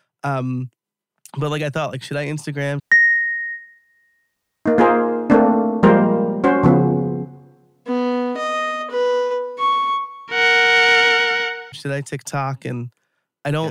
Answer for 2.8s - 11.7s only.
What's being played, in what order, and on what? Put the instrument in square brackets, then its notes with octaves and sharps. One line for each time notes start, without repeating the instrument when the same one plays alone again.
[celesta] A#6
[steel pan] A#3 D#4
A#3 F4 G#4 A#4 C5
A3 A#3 C4 D4
F3 G3 G#3 A#3 A#4 C5
C#4 F#4 C5
C#3 F3 B3
[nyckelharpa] B3
D#5
B4
C#6
[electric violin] A#4 F#5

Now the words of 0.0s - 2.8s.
Um, but like I thought, like should I Instagram?